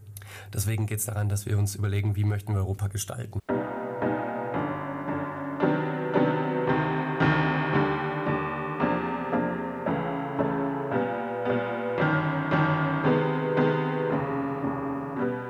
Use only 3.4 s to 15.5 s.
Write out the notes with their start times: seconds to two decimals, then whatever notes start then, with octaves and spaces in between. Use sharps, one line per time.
3.49 C2 A#2 G3 B3 D#4
4.02 C2 A#2 G3 B3 D#4
4.54 G1 F#2 D3
5.08 G1 F#2 D3
5.60 C3 D#3 F#3 B3 D4
6.14 C3 D#3 F#3 B3 D4
6.67 D2 C3 D#3
7.20 D2 C3 D#3
7.73 D#2 D3 G3
8.26 D#2 D3 G3
8.80 E2 C3 F3 A#3 D4
9.32 E2 C3 F3 A#3 D4
9.86 C#2 C#3 E3 A3 C#4
10.38 C#2 C#3 E3 A3 C#4
10.91 A#2 G3 B3
11.45 A#2 G3 B3
11.98 G1 F#2 D#3
12.51 G1 F#2 D#3
13.04 C3 D#3 G#3 B3
13.57 C3 D#3 G#3 B3
14.10 F1 D#2 C#3
14.63 F1 D#2 C#3
15.16 B2 G3 B3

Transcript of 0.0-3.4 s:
Deswegen geht es daran, dass wir uns überlegen, wie möchten wir Europa gestalten.